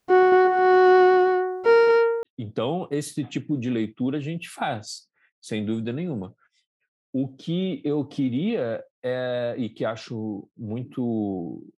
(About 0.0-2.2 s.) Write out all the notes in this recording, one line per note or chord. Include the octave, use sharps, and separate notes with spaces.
F#4
F#4
A#4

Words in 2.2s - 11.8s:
então, esse tipo de leitura a gente faz, sem dúvida nenhuma. O que eu queria, é, e que acho muito,